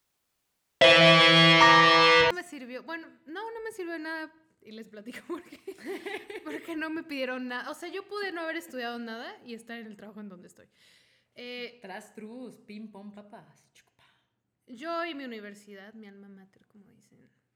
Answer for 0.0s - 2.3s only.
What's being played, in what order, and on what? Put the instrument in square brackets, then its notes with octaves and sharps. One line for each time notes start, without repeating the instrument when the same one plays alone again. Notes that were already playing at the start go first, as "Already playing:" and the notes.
[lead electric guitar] B4 E5 [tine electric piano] C5
[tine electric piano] A#5 D6 A#6